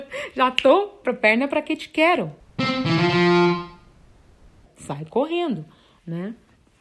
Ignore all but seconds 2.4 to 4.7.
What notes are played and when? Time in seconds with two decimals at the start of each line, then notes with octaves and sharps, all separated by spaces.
2.60 C4
2.86 E3
2.98 F3
3.09 F3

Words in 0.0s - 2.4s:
Já tô pra perna para que te quero.